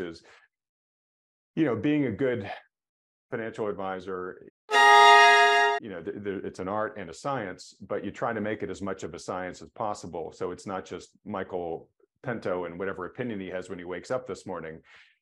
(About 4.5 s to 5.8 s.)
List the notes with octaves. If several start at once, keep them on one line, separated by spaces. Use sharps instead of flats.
G#4 F5 A#5